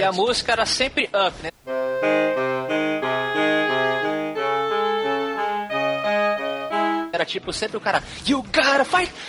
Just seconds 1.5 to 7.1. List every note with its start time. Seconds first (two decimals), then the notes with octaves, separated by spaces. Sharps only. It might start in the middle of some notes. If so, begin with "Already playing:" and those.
1.66 C3 C5
2.01 D#3 G#3
2.35 C3
2.68 D#3 G#3
3.01 C3 G#4
3.35 D#3 G#3
3.68 C3
4.02 D#3 G#3
4.36 C#3 A4
4.69 G#3
5.03 C#3
5.36 G#3
5.70 C#3 D#5
6.03 G#3 D#5
6.36 C#3 D#5
6.70 G#3 E4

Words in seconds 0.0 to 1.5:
E a música era sempre up, né?